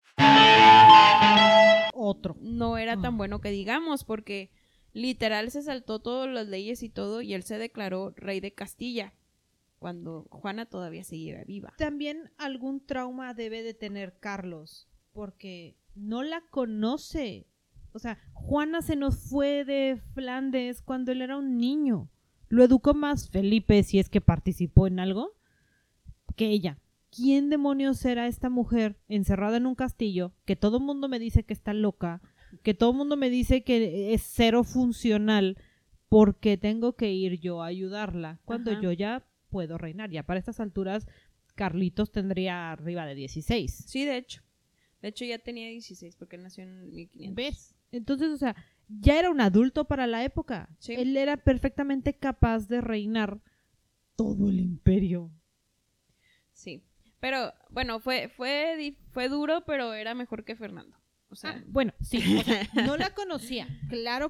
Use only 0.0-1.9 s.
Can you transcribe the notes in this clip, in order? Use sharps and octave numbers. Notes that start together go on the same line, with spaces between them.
C#3 G#3 A5
E4 A4
A2
G#5 C6
G#3
E5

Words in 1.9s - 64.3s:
Otro. no era tan Ah. bueno que digamos, porque literal se saltó todas las leyes y todo, y él se declaró rey de Castilla, cuando Juana todavía seguía viva. También algún trauma debe de tener Carlos, porque no la conoce. O sea, Juana se nos fue de Flandes cuando él era un niño. Lo educó más Felipe, si es que participó en algo, que ella. ¿Quién demonios era esta mujer encerrada en un castillo que todo el mundo me dice que está loca, que todo el mundo me dice que es cero funcional porque tengo que ir yo a ayudarla cuando Ajá. yo ya puedo reinar? Ya para estas alturas Carlitos tendría arriba de 16. Sí, de hecho. De hecho ya tenía 16 porque nació en 1500. ¿Ves? Entonces, o sea, ya era un adulto para la época. Sí. Él era perfectamente capaz de reinar todo el imperio. Sí. Pero bueno, fue fue fue duro, pero era mejor que Fernando. O sea, Ah, bueno, sí, o sea, no la conocía. Claro